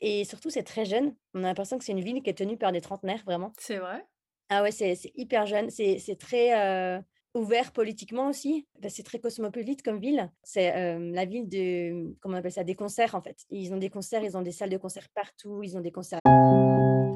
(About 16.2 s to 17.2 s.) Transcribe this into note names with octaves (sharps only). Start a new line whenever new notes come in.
C3 G#5
G3
C3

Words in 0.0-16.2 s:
Et surtout, c'est très jeune. On a l'impression que c'est une ville qui est tenue par des trentenaires, vraiment. C'est vrai. Ah ouais, c'est, hyper jeune. C'est, très ouvert politiquement aussi. C'est très cosmopolite comme ville. C'est euh, la ville de, comment on appelle ça, des concerts en fait. Ils ont des concerts, ils ont des salles de concert partout, ils ont des concerts